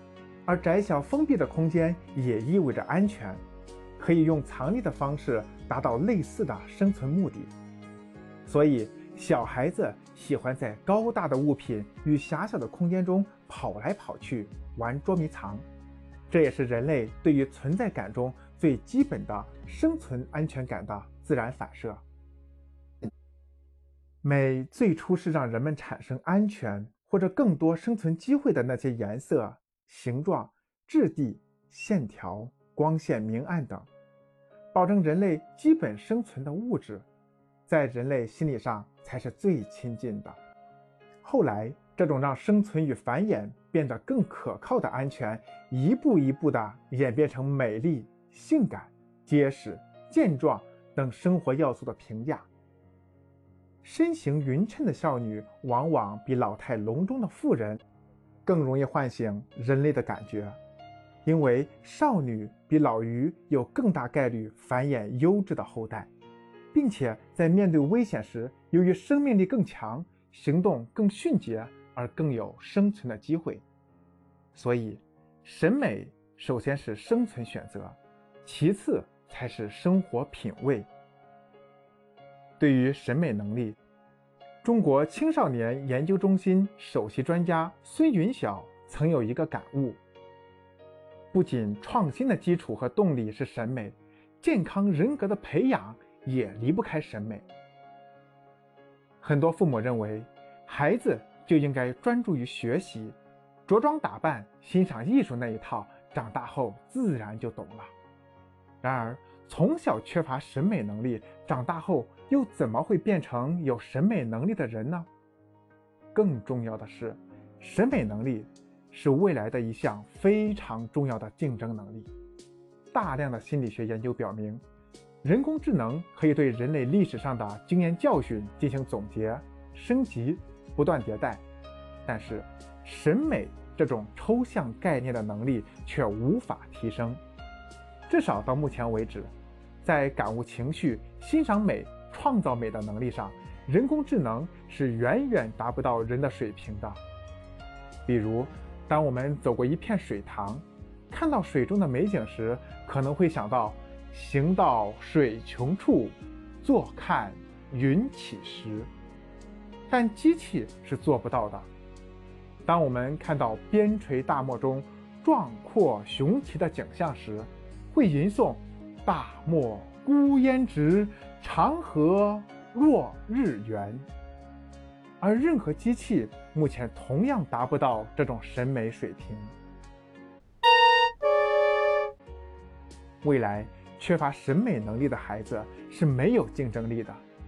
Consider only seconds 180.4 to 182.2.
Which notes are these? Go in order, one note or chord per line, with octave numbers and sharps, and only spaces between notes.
A#4 B4 A#5
G#4 C#5 D5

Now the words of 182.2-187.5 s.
未来缺乏审美能力的孩子是没有竞争力的。